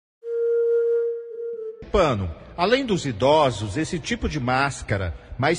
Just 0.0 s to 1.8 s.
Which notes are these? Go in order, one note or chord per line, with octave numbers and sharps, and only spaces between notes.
A#4
A4
A#4
A4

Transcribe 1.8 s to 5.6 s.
pano. Além dos idosos, esse tipo de máscara, mais